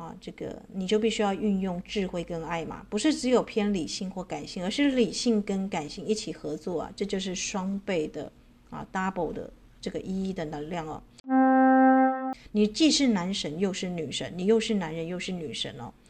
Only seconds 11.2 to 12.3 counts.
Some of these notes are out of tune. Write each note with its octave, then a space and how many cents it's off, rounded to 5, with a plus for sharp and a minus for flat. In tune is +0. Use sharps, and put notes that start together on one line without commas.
C4 +5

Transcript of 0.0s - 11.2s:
啊，这个你就必须要运用智慧跟爱嘛，不是只有偏理性或感性，而是理性跟感性一起合作啊，这就是双倍的 啊，double 的这个一一的能量哦。